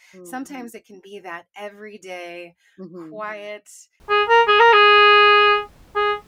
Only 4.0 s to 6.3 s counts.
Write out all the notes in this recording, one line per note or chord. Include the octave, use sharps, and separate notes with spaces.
G#4
A#4
G#4
A#4
G#4
G#4